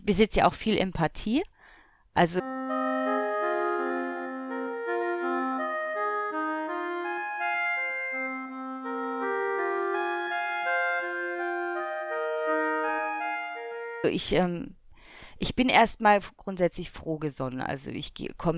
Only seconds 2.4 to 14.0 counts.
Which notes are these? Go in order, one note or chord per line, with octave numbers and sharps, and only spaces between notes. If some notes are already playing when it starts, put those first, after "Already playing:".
Already playing: C4
D#5
G#4
F4
C4
C4
A#4
F4
C4
D#5
G#4
D#4
F4
G#5
F5
C5
C4
C4
A#4
G4
F4
G#5
F5
C5
F4
G5
D#5
A#4
D#4
G#5
F5
A#4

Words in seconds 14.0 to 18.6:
ich, ähm, ich bin erstmal grundsätzlich froh gesonnen. Also ich komme